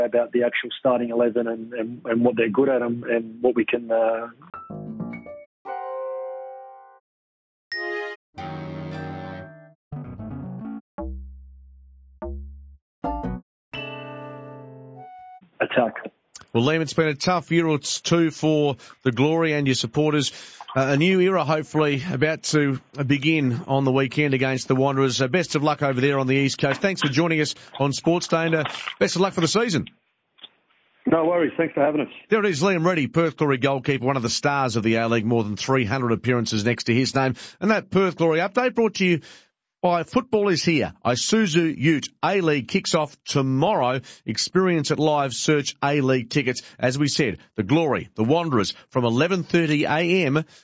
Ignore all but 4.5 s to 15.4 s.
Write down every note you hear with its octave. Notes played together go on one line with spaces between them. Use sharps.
E6
G#1
A2
A#1
C#7
D5
G4 A#4 C5 F#5
F4 G#4 D#5 A#6
F#1 F#2 D#3 D#4 G4
D4 E5 G5
D3 B3
D#1 F#2 B2
G1 G#2 A3
F2 C#3 B3 C#4
C3 F#3
A3 C#4
C2
C#2
A1 D4 F5 A5
G#1 B2 F#3 B3
C3 G#3 A3 D4 E7 F#7
F#5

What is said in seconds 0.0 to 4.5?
about the actual starting eleven and, and, and what they're good at and, and what we can uh,